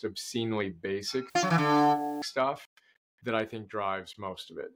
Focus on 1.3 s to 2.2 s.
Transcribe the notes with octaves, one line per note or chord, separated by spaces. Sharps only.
F4
F#3
E3
D3